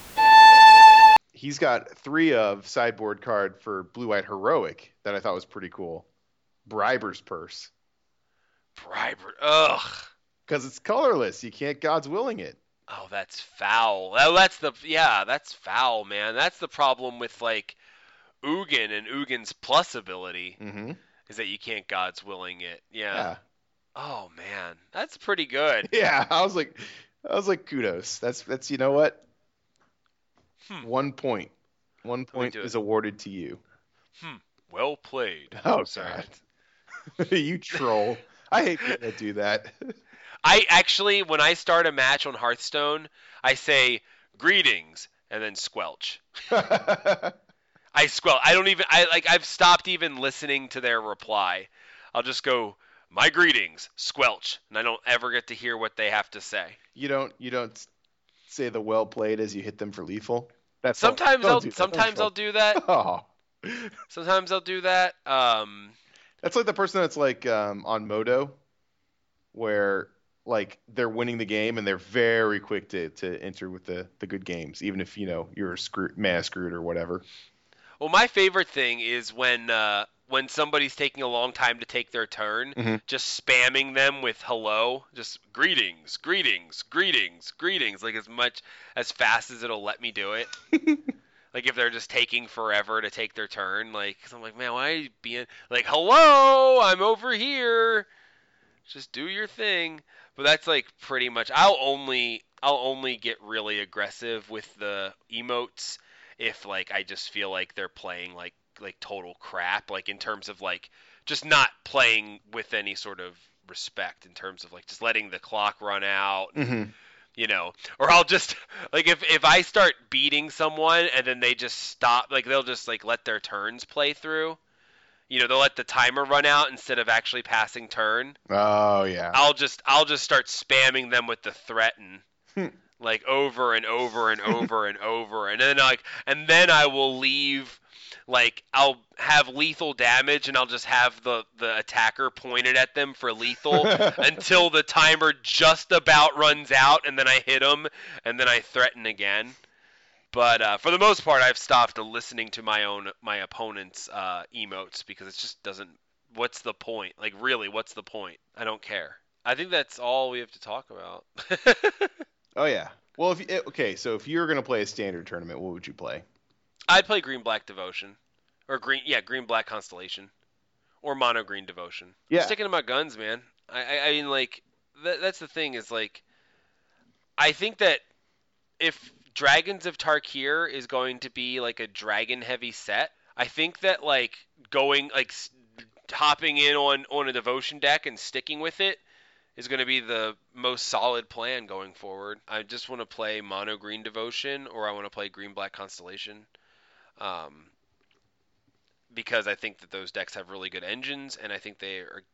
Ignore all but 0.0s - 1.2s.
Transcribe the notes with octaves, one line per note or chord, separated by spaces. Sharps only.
A5